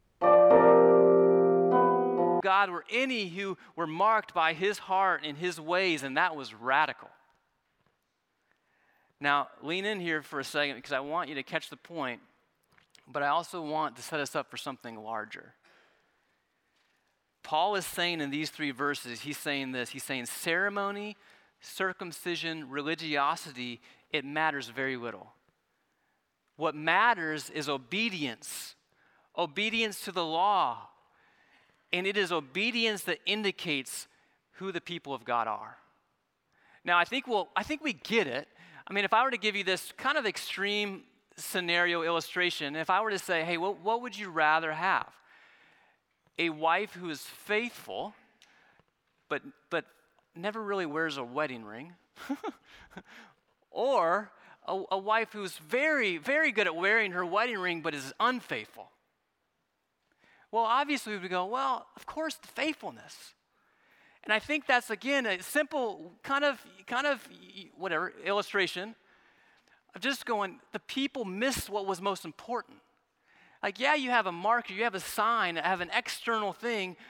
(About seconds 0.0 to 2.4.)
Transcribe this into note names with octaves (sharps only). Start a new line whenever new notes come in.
F3 D5 G5
C3 F3 A#4 D5
B3
F3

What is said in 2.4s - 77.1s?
God were any who were marked by his heart and his ways, and that was radical. Now, lean in here for a second because I want you to catch the point, but I also want to set us up for something larger. Paul is saying in these three verses, he's saying this he's saying ceremony, circumcision, religiosity, it matters very little. What matters is obedience, obedience to the law. And it is obedience that indicates who the people of God are. Now, I think, we'll, I think we get it. I mean, if I were to give you this kind of extreme scenario illustration, if I were to say, hey, what, what would you rather have? A wife who is faithful, but, but never really wears a wedding ring, or a, a wife who's very, very good at wearing her wedding ring but is unfaithful? Well, obviously, we go, well, of course, the faithfulness. And I think that's again a simple kind of kind of whatever illustration of just going, the people missed what was most important. Like, yeah, you have a marker, you have a sign, you have an external thing,